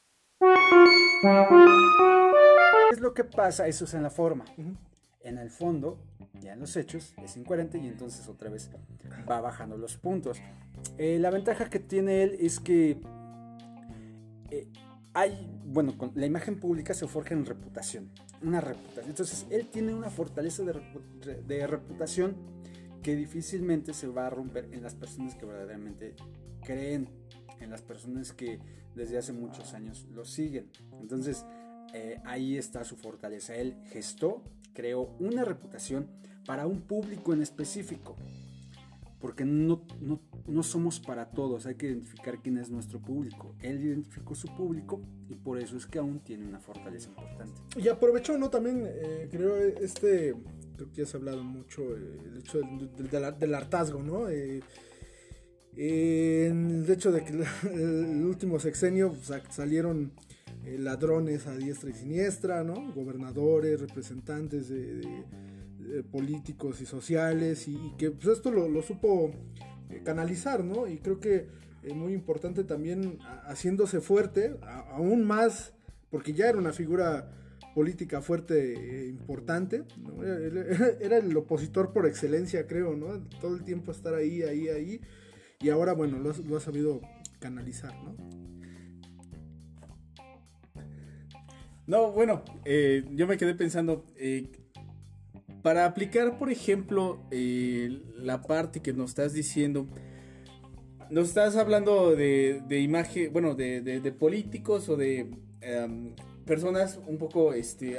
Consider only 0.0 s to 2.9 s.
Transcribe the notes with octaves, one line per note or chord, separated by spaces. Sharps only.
F#4
C#6
F4
C#7
G3
F4
D#6
F#4
D5
F5
A4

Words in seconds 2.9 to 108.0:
es lo que pasa? Eso es en la forma. En el fondo, ya en los hechos, es incoherente y entonces otra vez va bajando los puntos. Eh, la ventaja que tiene él es que eh, hay, bueno, con la imagen pública se forja en reputación, una reputación. Entonces, él tiene una fortaleza de, repu- de reputación que difícilmente se va a romper en las personas que verdaderamente creen, en las personas que desde hace muchos años lo siguen. Entonces, eh, ahí está su fortaleza. Él gestó, creó una reputación para un público en específico. Porque no, no, no somos para todos, hay que identificar quién es nuestro público. Él identificó su público y por eso es que aún tiene una fortaleza importante. Y aprovechó, ¿no? También eh, creo este, creo que ya se ha hablado mucho, eh, hecho del, del- hartazgo, ¿no? Eh, el hecho de que el último sexenio sa- salieron eh, ladrones a diestra y siniestra, ¿no? Gobernadores, representantes de, eh, políticos y sociales y, que pues, esto lo, supo eh, canalizar, ¿no? Y creo que es muy importante también haciéndose fuerte, aún más, porque ya era una figura política fuerte e importante, era, el opositor por excelencia, creo, ¿no? Todo el tiempo estar ahí, ahí, ahí, y ahora, bueno, lo, ha sabido canalizar, ¿no? No, bueno, eh, yo me quedé pensando, eh, para aplicar, por ejemplo, eh, la parte que nos estás diciendo, nos estás hablando de, imagen, bueno, de, políticos o de em, personas un poco, este,